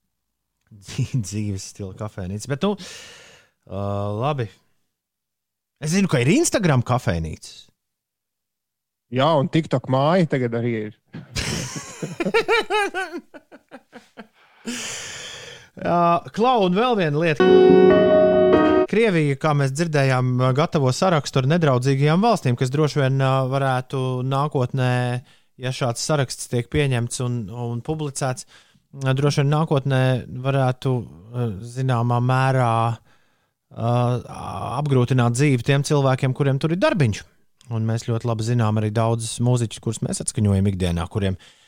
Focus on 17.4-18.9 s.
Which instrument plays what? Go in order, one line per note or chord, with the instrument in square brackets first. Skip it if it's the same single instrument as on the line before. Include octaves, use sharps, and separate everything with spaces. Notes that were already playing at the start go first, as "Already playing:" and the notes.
Already playing: [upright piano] F#3 B3 [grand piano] F#4
[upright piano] G#4
F#3
[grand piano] F#4 [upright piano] D#5
[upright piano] D#5
D#5
[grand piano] D#4 [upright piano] F#4